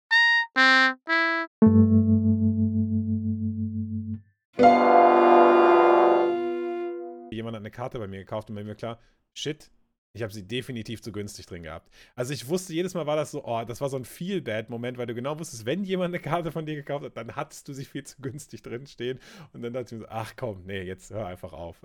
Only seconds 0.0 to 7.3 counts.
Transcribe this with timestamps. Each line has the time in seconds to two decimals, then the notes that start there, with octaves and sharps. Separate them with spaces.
0.11 A#5
0.57 C4
1.09 E4
1.62 G2 A3
4.59 D2 G2 B2 B3 F4 F5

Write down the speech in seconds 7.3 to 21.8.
jemand hat eine Karte bei mir gekauft und bei mir klar, shit, ich habe sie definitiv zu günstig drin gehabt. Also ich wusste, jedes Mal war das so, oh, das war so ein Feel-Bad-Moment, weil du genau wusstest, wenn jemand eine Karte von dir gekauft hat, dann hattest du sie viel zu günstig drin stehen. Und dann dachte ich mir so, ach komm, nee, jetzt hör einfach auf.